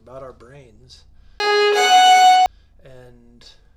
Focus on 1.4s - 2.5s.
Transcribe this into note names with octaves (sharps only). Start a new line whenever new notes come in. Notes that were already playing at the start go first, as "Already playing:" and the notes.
Already playing: G#4
F#5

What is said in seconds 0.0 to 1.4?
about our brains.